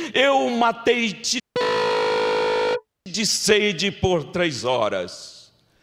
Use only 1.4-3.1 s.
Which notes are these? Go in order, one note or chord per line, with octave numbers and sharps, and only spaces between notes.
A4 B4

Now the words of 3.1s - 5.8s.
de sede por três horas.